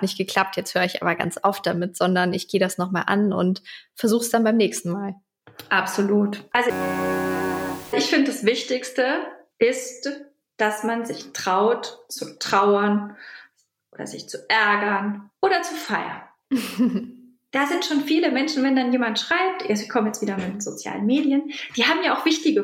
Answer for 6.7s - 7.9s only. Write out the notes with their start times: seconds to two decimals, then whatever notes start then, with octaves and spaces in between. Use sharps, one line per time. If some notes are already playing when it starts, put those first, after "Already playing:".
Already playing: F#2 D#3 F#3
6.80 C#5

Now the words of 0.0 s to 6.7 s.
nicht geklappt, jetzt höre ich aber ganz auf damit, sondern ich gehe das nochmal an und versuche es dann beim nächsten Mal. Absolut. Also